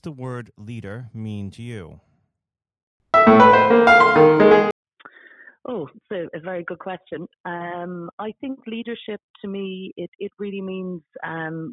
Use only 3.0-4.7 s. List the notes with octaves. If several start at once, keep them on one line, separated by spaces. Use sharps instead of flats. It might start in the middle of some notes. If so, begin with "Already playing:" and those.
E5
A2
B4
C5
A#3
F5
C6
D#3
G#3
G#4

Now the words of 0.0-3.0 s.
the word leader mean to you?